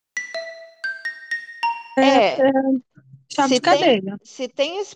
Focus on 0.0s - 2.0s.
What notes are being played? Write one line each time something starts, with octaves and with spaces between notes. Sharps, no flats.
B6
E5
G6
A#6
A#6
A#5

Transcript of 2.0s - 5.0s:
É, é, é, é Se tem, se tem esse